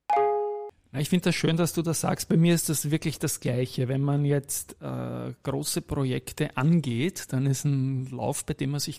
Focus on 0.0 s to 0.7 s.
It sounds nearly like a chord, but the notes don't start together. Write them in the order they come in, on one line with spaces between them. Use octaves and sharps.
G#5 F5 G#4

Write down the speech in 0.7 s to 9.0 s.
Ich finde das schön, dass du das sagst. Bei mir ist das wirklich das Gleiche. Wenn man jetzt äh, große Projekte angeht, dann ist ein Lauf, bei dem man sich